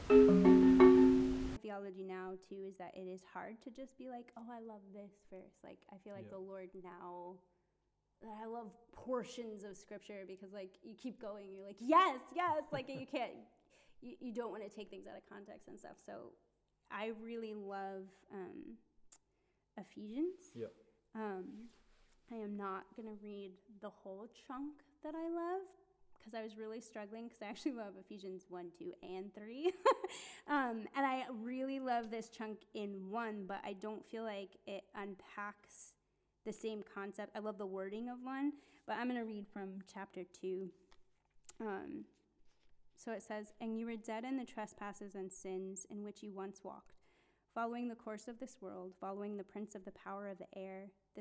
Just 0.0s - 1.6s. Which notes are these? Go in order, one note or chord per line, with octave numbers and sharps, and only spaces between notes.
C4 G#4
F#3
C4 F#4
C4
C4 F#4
C4